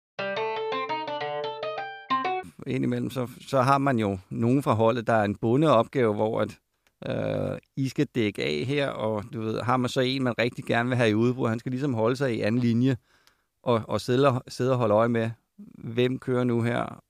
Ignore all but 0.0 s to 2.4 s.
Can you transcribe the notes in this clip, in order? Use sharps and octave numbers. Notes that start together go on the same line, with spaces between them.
G3
A3
A4
C4
D#4
D4
D3
A4
D#5
G5
C4
F#4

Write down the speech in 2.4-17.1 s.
indimellem, så, så har man jo nogen fra holdet, der er en bundet opgave, hvor at, øh, I skal dække af her, og du ved, har man så en, man rigtig gerne vil have i udbrud, han skal ligesom holde sig i anden linje, og, og sidde, sidde og holde øje med, hvem kører nu her?